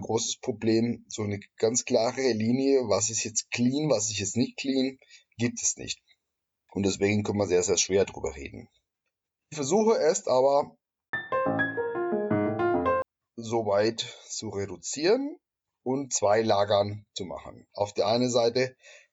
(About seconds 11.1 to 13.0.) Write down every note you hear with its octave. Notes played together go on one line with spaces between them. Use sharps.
A6
C5
A1
G#6
A#4
F4
G#3
G#2
A2
F4
F2
C5